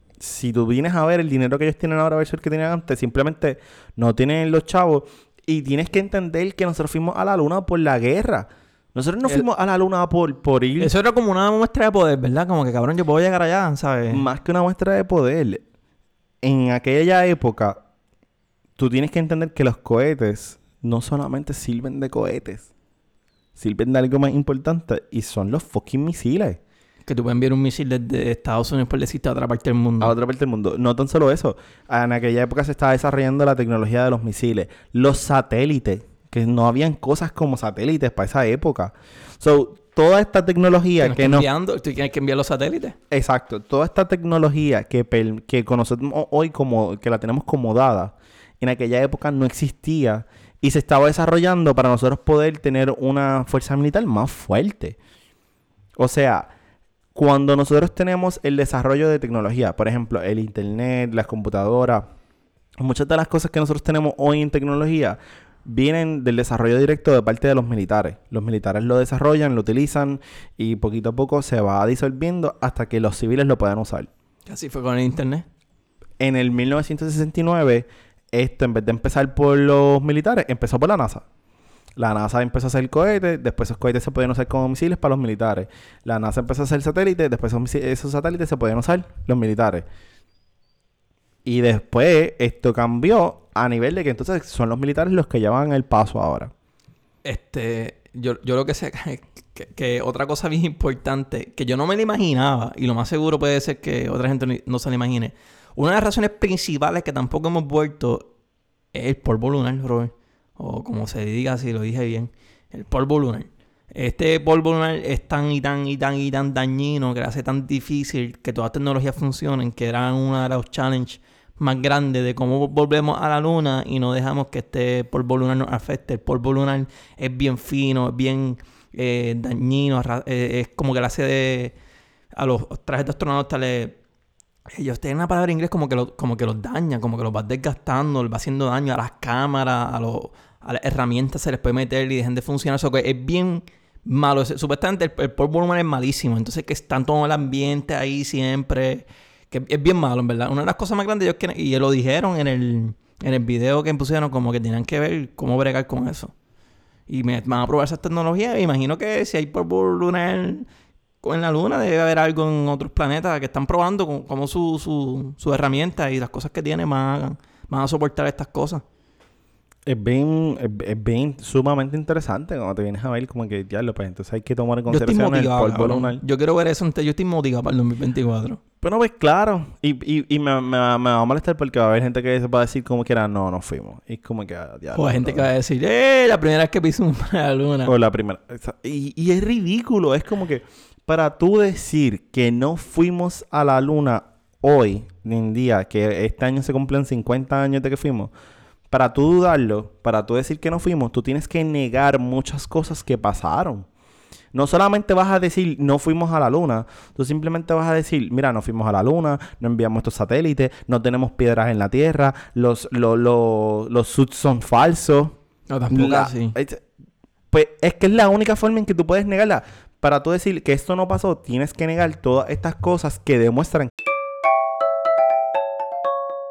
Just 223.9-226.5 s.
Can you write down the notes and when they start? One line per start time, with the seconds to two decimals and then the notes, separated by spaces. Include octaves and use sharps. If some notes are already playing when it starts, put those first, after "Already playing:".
223.99 E7
224.06 C#5 D6 D7
224.44 E5 G5 C#6 C#7
224.81 C#5 E5 E6
225.05 E5 E6
225.18 E5 G5
225.30 G5
225.55 C#5 A5
225.80 A5
225.92 F5
226.05 C#5 C#6
226.30 C#5